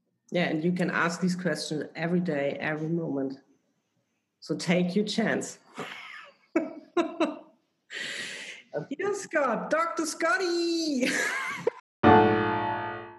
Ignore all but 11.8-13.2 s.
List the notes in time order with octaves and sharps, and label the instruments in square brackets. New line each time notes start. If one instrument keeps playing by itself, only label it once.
[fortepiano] A#1 G#2 A3 D4 F#5